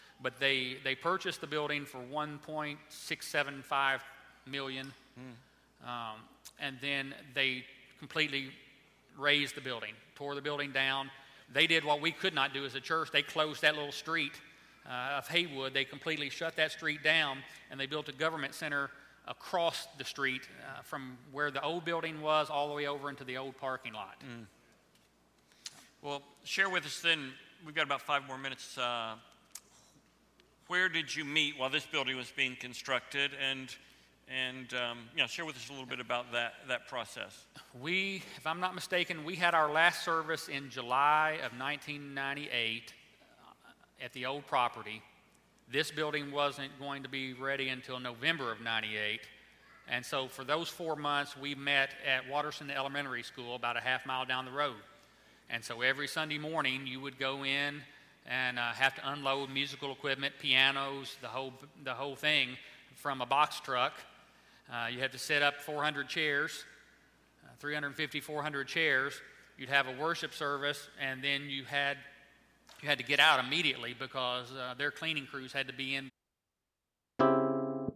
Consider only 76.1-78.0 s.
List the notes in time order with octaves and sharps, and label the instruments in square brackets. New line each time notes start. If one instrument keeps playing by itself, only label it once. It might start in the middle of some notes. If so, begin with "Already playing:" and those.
[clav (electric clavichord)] C#3 C4 E4 G4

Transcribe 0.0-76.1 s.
But they, they purchased the building for 1.675 million. Um, and then they completely razed the building, tore the building down. They did what we could not do as a church. They closed that little street uh, of Haywood. They completely shut that street down, and they built a government center across the street uh, from where the old building was all the way over into the old parking lot. Well, share with us then. We've got about five more minutes. Uh, where did you meet while this building was being constructed, and and um, yeah, share with us a little bit about that that process. We, if I'm not mistaken, we had our last service in July of 1998 uh, at the old property. This building wasn't going to be ready until November of 98. And so for those four months, we met at Watterson Elementary School, about a half mile down the road. And so every Sunday morning, you would go in and uh, have to unload musical equipment, pianos, the whole, the whole thing from a box truck. Uh, you had to set up 400 chairs, uh, 350, 400 chairs. You'd have a worship service, and then you had you had to get out immediately because uh, their cleaning crews had to be in